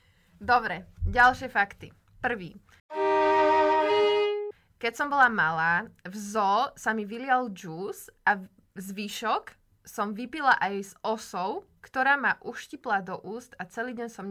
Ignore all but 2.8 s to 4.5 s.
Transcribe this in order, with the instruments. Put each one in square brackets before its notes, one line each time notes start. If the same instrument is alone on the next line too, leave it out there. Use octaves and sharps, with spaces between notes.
[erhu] D#4 [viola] G4
[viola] G#4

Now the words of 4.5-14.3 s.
Keď som bola malá, v zoo sa mi vylial džús a zvyšok som vypila aj s osou, ktorá ma uštipla do úst a celý deň som